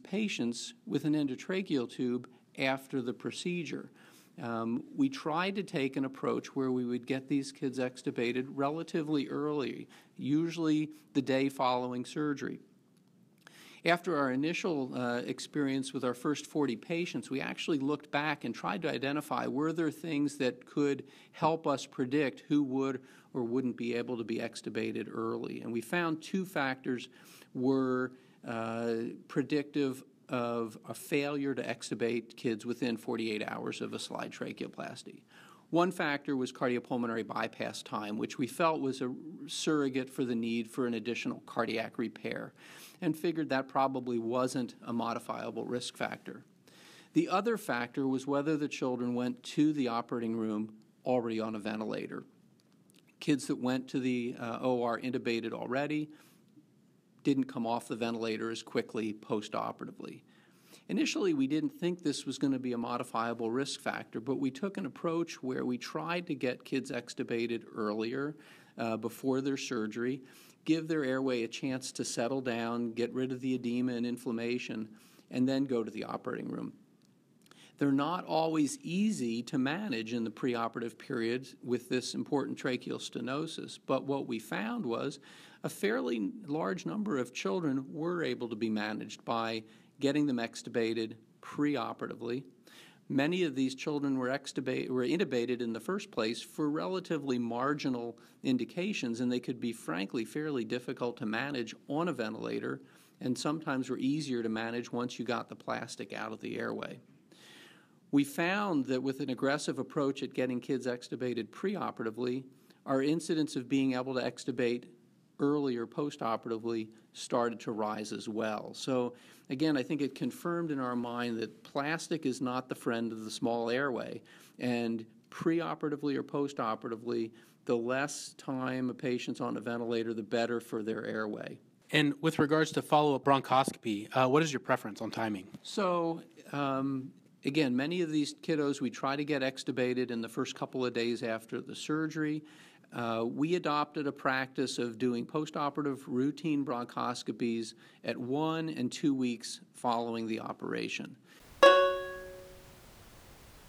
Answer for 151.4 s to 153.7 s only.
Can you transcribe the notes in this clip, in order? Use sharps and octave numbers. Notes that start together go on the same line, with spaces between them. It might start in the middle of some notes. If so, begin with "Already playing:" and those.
F#4 C#5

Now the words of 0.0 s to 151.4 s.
patients with an endotracheal tube after the procedure. Um, we tried to take an approach where we would get these kids extubated relatively early, usually the day following surgery. After our initial uh, experience with our first 40 patients, we actually looked back and tried to identify were there things that could help us predict who would or wouldn't be able to be extubated early. And we found two factors were uh, predictive of a failure to extubate kids within 48 hours of a slide tracheoplasty. One factor was cardiopulmonary bypass time, which we felt was a surrogate for the need for an additional cardiac repair, and figured that probably wasn't a modifiable risk factor. The other factor was whether the children went to the operating room already on a ventilator. Kids that went to the uh, OR intubated already, didn't come off the ventilator as quickly postoperatively. Initially, we didn't think this was going to be a modifiable risk factor, but we took an approach where we tried to get kids extubated earlier uh, before their surgery, give their airway a chance to settle down, get rid of the edema and inflammation, and then go to the operating room. They're not always easy to manage in the preoperative period with this important tracheal stenosis, but what we found was a fairly large number of children were able to be managed by getting them extubated preoperatively. Many of these children were, extubate, were intubated in the first place for relatively marginal indications, and they could be, frankly, fairly difficult to manage on a ventilator, and sometimes were easier to manage once you got the plastic out of the airway. We found that with an aggressive approach at getting kids extubated preoperatively, our incidence of being able to extubate earlier postoperatively started to rise as well. So, again, I think it confirmed in our mind that plastic is not the friend of the small airway. And preoperatively or postoperatively, the less time a patient's on a ventilator, the better for their airway. And with regards to follow up bronchoscopy, uh, what is your preference on timing? So, um, again, many of these kiddos we try to get extubated in the first couple of days after the surgery. Uh, we adopted a practice of doing postoperative routine bronchoscopies at one and two weeks following the operation.